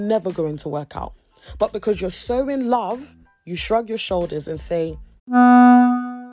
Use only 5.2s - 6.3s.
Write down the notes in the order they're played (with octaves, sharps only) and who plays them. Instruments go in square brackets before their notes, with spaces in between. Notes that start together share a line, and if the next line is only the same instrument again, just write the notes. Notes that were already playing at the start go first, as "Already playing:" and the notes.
[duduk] B3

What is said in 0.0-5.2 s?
never going to work out? But because you're so in love, you shrug your shoulders and say,